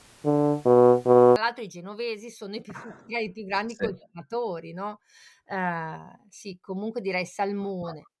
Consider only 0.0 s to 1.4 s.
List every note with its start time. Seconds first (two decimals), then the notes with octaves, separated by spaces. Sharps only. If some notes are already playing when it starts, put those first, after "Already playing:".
0.25 D3
0.65 B2
1.06 B2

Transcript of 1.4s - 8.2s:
l'altro i genovesi sono i più, i più grandi sì. consumatori, no? Uh, sì, comunque direi salmone.